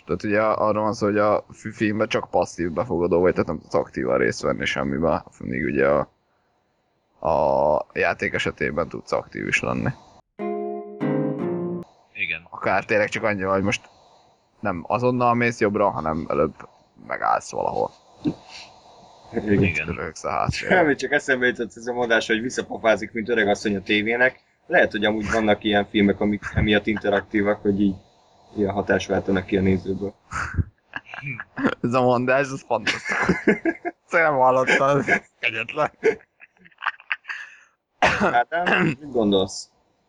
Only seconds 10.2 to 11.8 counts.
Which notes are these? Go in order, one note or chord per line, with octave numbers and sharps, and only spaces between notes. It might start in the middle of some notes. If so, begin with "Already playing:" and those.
G#3 F4
D3 D#3 G#3 B3 C4
F#2 A#2 D3 F3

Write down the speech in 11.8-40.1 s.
Igen. Akár tényleg csak annyi, hogy most nem azonnal mész jobbra, hanem előbb megállsz valahol. Igen. Igen. Röhögsz a hátsó. Semmi, csak eszembe jutott ez a mondás, hogy visszapofázik, mint öreg asszony a tévének. Lehet, hogy amúgy vannak ilyen filmek, amik emiatt interaktívak, hogy így ilyen hatást váltanak ki a nézőből. Ez a mondás, ez fantasztikus. Szerintem hallottam, ez kegyetlen. Ádám, mit gondolsz